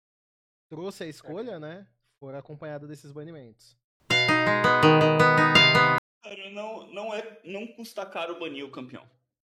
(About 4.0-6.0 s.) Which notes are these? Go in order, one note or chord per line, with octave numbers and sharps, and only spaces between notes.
B2 F5
D#4
G#3
B3
D#3
D#3
B3
D#4
C3 F5
B3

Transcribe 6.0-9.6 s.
Cara, não, não, é, não custa caro banir o campeão.